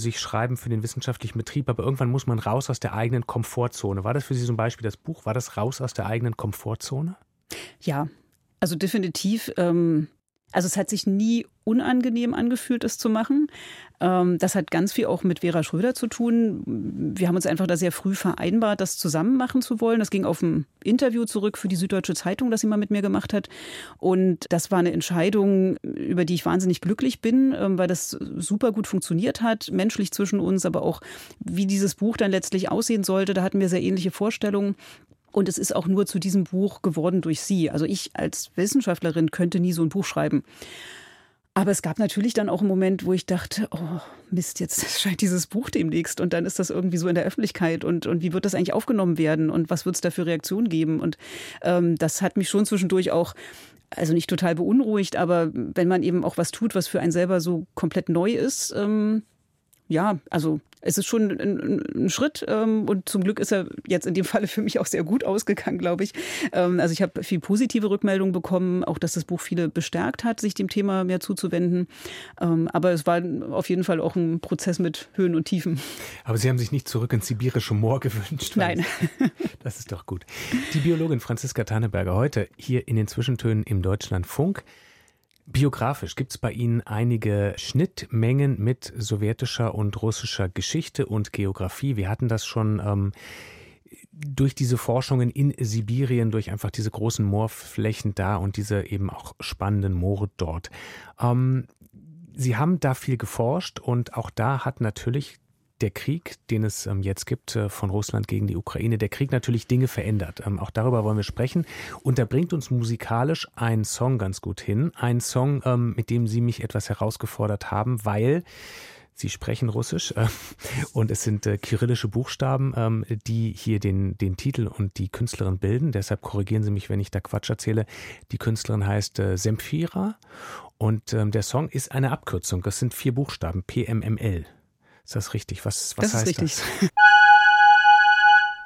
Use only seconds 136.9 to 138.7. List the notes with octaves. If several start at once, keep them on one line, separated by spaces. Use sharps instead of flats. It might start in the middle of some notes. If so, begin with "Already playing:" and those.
G#5 F#6